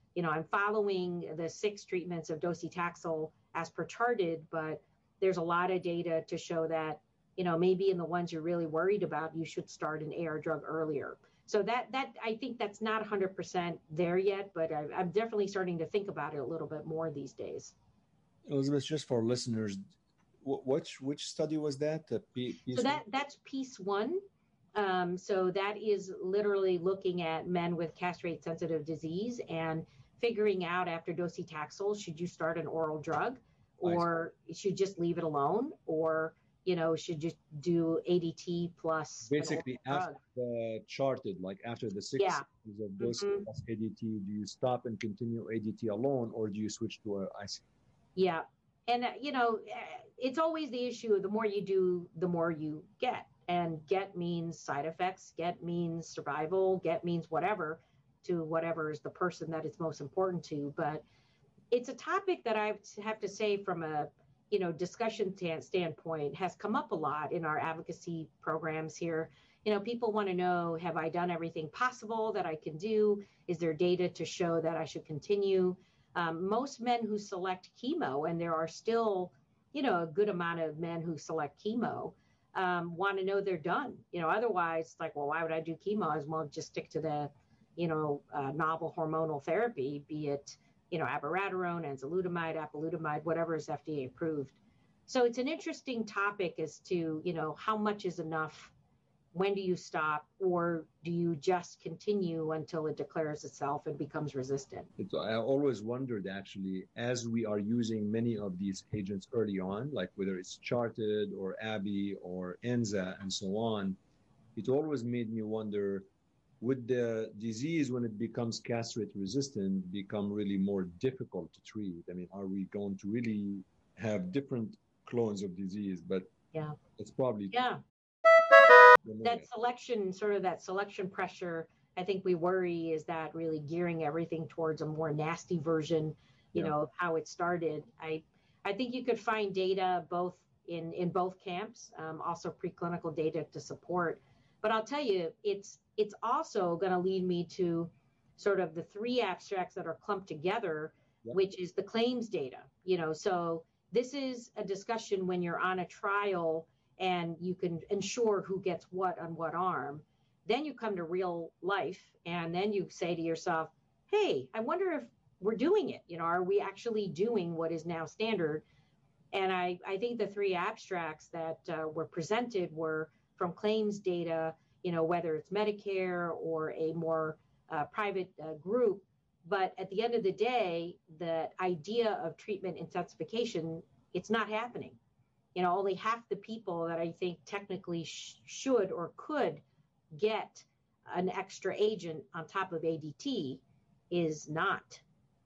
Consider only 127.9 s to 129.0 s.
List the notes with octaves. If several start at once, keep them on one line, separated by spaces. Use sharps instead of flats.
E5
C#5 E5
E5
B4 D#5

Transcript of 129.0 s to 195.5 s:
that selection sort of that selection pressure i think we worry is that really gearing everything towards a more nasty version you yeah. know of how it started. I i think you could find data both in in both camps um, also preclinical data to support. But i'll tell you it's it's also going to lead me to sort of the three abstracts that are clumped together, which is the claims data. You know, so this is a discussion when you're on a trial and you can ensure who gets what on what arm. Then you come to real life and then you say to yourself, hey, I wonder if we're doing it. You know, are we actually doing what is now standard? And I, I think the three abstracts that uh, were presented were from claims data you know, whether it's Medicare or a more uh, private uh, group. But at the end of the day, the idea of treatment intensification, it's not happening. You know, only half the people that I think technically sh- should or could get an extra agent on top of ADT is not